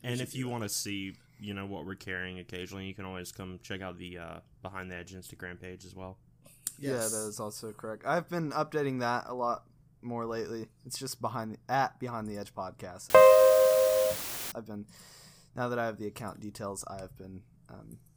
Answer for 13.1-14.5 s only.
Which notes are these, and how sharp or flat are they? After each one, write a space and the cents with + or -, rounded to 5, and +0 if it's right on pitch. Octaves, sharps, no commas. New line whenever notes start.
C5 +0 D#5 +0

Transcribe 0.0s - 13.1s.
we And should if you want to see, you know, what we're carrying occasionally, you can always come check out the uh, behind the edge Instagram page as well. Yeah, that is also correct. I've been updating that a lot more lately. It's just behind the, at behind the edge podcast.